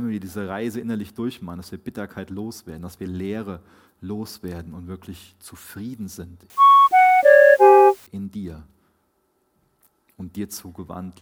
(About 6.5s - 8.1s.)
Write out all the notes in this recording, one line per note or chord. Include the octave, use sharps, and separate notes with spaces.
C#6
F#5
C#5 D5
G4 C5 G#5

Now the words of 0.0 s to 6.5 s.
immer diese Reise innerlich durchmachen, dass wir Bitterkeit loswerden, dass wir Leere loswerden und wirklich zufrieden sind